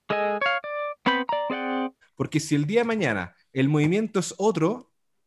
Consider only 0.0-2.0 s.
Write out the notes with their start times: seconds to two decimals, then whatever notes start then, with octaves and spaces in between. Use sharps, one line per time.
0.10 G#3 G#4 A4 D#5 G#5
0.41 C#5 F5
0.64 D5
1.06 B3 C4 B4 B5 G6
1.29 D5 A#5
1.50 C4 G#4 D5 F#5 G5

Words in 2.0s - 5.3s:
Porque si el día de mañana el movimiento es otro,